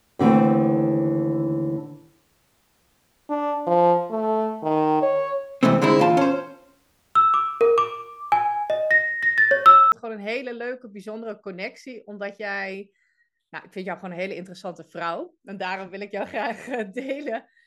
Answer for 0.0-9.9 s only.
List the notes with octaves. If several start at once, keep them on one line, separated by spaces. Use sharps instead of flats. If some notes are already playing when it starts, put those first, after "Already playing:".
D#2 D3 E3 A3 C4
D4
F3
A3
D#3
C#5
C3 E3 G#3 A3 C4
D3 G#3 C4 D#4 E4
A#2 E3 F4 A5
C#4 C5
E6
D6
A#4
D6
G#5
D#5
A#6
A#6
A6
C#5
E6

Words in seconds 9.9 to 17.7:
dat gewoon een hele leuke, bijzondere connectie. Omdat jij, nou, ik vind jou gewoon een hele interessante vrouw. En daarom wil ik jou graag delen